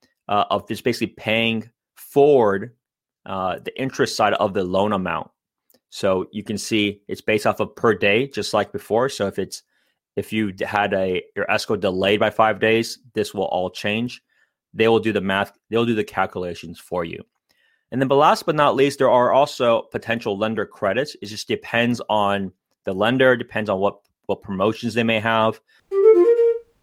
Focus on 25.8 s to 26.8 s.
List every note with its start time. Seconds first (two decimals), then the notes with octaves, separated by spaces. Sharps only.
25.92 G4
26.03 A4
26.14 F4
26.25 A#4
26.36 A#4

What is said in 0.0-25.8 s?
uh, of just basically paying forward uh, the interest side of the loan amount. So you can see it's based off of per day, just like before. So if it's if you had a your escrow delayed by five days, this will all change. They will do the math. They'll do the calculations for you. And then, but last but not least, there are also potential lender credits. It just depends on the lender, depends on what what promotions they may have.